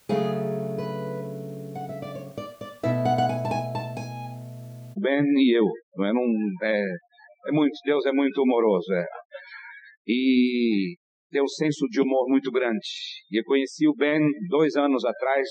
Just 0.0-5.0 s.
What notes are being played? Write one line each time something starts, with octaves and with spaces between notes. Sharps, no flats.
C#3 F#3 A3 D4 G#4
B4
F#5
E5
D5
C#5
D5
D5
B2 A3 E4 E5
F#5
F#5
G#5
A5
G#5
A5
G#5